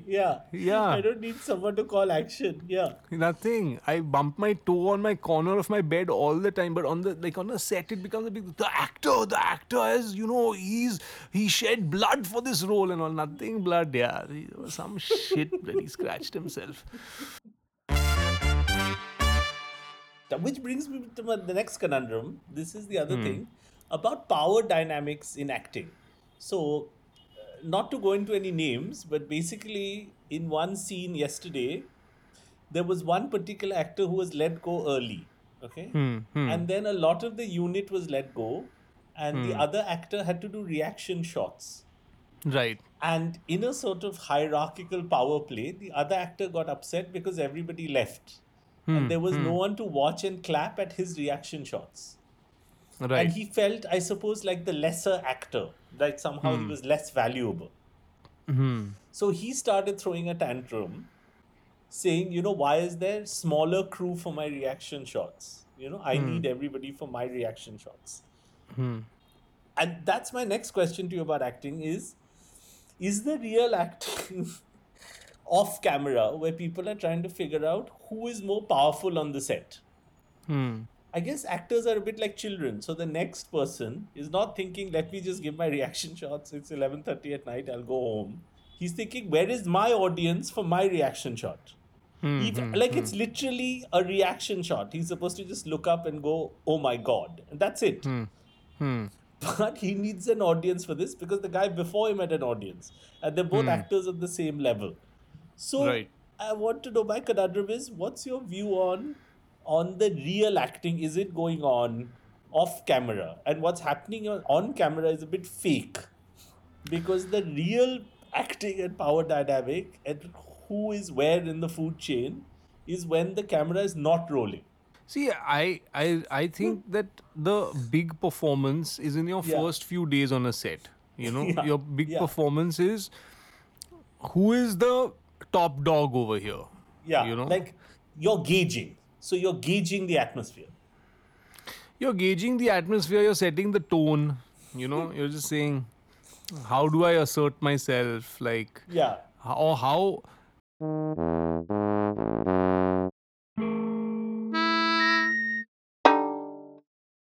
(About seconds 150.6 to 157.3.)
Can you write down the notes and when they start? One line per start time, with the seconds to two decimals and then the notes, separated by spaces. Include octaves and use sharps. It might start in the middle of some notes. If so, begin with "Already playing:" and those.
150.81 D#3
151.17 E2
151.70 G#2
152.16 A1
152.46 F#2
153.58 A3 G#4 A#4
154.54 E4
155.00 A#6
156.05 D3 G3 D#4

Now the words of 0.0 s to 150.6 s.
Yeah. Yeah. I don't need someone to call action. Yeah. Nothing. I bump my toe on my corner of my bed all the time, but on the like on the set, it becomes a big. The actor, the actor has you know he's he shed blood for this role and all. Nothing blood. Yeah, some shit that he scratched himself. Which brings me to the next conundrum. This is the Hmm. other thing about power dynamics in acting. So, uh, not to go into any names, but basically, in one scene yesterday, there was one particular actor who was let go early. Okay. Hmm, And then a lot of the unit was let go, and the other actor had to do reaction shots. Right. And in a sort of hierarchical power play, the other actor got upset because everybody left. Hmm, and there was no one to watch and clap at his reaction shots. Right. And he felt, I suppose, like the lesser actor, like somehow Hmm. he was less valuable. So he started throwing a tantrum, saying, you know, why is there smaller crew for my reaction shots? You know, I need everybody for my reaction shots. And that's my next question to you about acting is is the real acting off camera where people are trying to figure out who is more powerful on the set? Hmm. I guess actors are a bit like children. So the next person is not thinking, let me just give my reaction shots. It's 11.30 at night. I'll go home. He's thinking, where is my audience for my reaction shot? Hmm, Even, hmm, like it's hmm. literally a reaction shot. He's supposed to just look up and go, oh my God. And that's it. But he needs an audience for this because the guy before him had an audience. And they're both actors at the same level. So Right. I want to know my conundrum is what's your view on on the real acting? Is it going on off camera? And what's happening on, on camera is a bit fake. Because the real acting and power dynamic and who is where in the food chain is when the camera is not rolling. See, I, I, I think hmm. that the big performance is in your Yeah. first few days on a set. You know, Yeah, your big yeah. performance is who is the top dog over here. Yeah. You know? Like you're gauging. So you're gauging the atmosphere. You're gauging the atmosphere. You're setting the tone. You know, hmm. you're just saying, how do I assert myself? Like, Yeah. or how